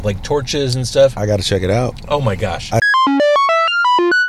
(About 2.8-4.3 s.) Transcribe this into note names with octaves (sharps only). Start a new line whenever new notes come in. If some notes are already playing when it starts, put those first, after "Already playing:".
G#6
C6
C#4
D5
C#6
E5
F6
B5
F4
F#6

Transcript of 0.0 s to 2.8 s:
like torches and stuff? I got to check it out. Oh my gosh! I